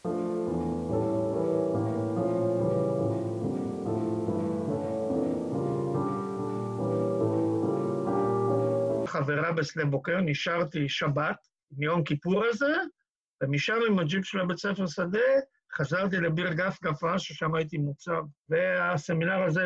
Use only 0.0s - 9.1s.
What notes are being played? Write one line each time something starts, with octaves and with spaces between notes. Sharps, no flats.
F3 A3 D4 A4
E2 E3 A3
A2 G3 C#4 E4 A4
E3 G3 C#4 E4 A#4
A2 E3 A#3 C#4 E4
A#2 F3 A3 C#4
C#3 E3 G3 C#4
A2 F3 A3
F2 D3 G3 A#3
A2 F3 A3 E4 A4
G2 E3 A3 E4
D3 A3 C#4 E4 A4
F2 E3 A#3 D4
C#3 G3 D4 F4 A#4
D3 G3 D4 A4
A#2 G3 D4
E3 G3 A#3 C#4 G4
A2 E3 A3 E4 A4
C#3 G3 A#3 C#4 F4
A#2 G3 A#3 D4 G4
E3 A#3 C#4 G4
A3 E4 G4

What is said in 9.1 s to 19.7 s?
חברה בשדה בוקר, נשארתי שבת מיום כיפור הזה, ומשם עם הג'יפ של הבית ספר שדה, חזרתי לביר גפגפה, ששם הייתי מוצב, והסמינר הזה